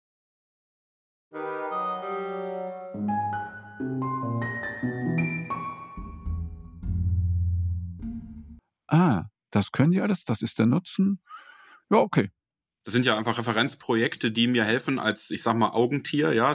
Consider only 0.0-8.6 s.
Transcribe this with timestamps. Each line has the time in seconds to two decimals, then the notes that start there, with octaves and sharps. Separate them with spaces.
1.34 D#3 D#4 G4 B4
1.71 F#3 D#5
2.02 F#3 G3
2.94 G#2
3.08 G#5
3.33 F#6
3.80 C3
4.02 C6
4.23 A#2
4.42 A#6
4.63 A6
4.83 B2
5.06 E3
5.18 D7
5.50 C#6
5.97 D#2
6.26 E2
6.83 F2 G#2
7.99 D2 A#3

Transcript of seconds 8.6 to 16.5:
ah, das können die alles, das ist der Nutzen. Ja, okay. Das sind ja einfach Referenzprojekte, die mir helfen als, ich sag mal, Augentier, ja.